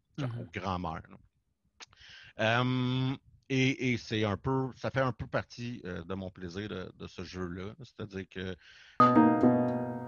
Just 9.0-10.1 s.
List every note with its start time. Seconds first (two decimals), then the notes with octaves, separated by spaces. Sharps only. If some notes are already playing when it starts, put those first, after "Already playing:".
Already playing: B2 D#6
9.16 A#3 D#4
9.43 B2